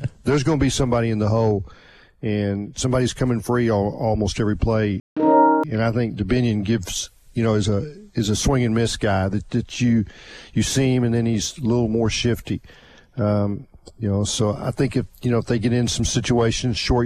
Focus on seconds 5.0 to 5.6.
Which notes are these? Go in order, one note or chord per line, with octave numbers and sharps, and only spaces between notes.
C#4 D#4 A#4